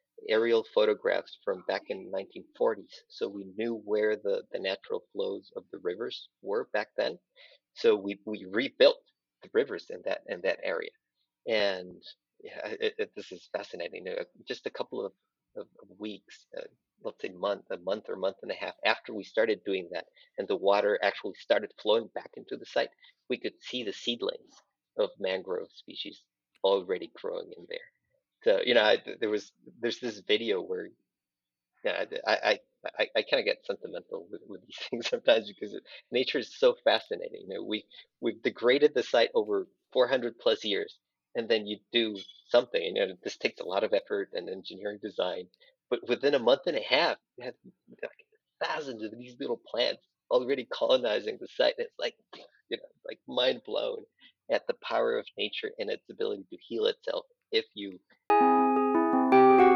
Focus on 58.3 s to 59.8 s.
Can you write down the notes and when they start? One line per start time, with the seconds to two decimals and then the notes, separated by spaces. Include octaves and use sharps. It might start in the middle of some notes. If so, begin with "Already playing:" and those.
Already playing: E4 G#4 G#5
58.41 C4
58.59 C4
58.76 G#4
58.95 E4
59.13 C4
59.32 C4 G4 G5
59.50 G#4
59.59 F#4 F#5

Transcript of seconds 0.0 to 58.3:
aerial photographs from back in 1940s, so we knew where the, the natural flows of the rivers were back then. So we, we rebuilt the rivers in that in that area, and yeah, it, it, this is fascinating. Just a couple of, of, weeks, uh, let's say month, a month or month and a half after we started doing that, and the water actually started flowing back into the site, we could see the seedlings of mangrove species already growing in there. So you know, I, there was there's this video where yeah, I I I, I kind of get sentimental with, with these things sometimes because it, nature is so fascinating. You know, we we've degraded the site over 400 plus years, and then you do something. You know, this takes a lot of effort and engineering design, but within a month and a half, you have like thousands of these little plants already colonizing the site. It's like you know, like mind blown at the power of nature and its ability to heal itself if you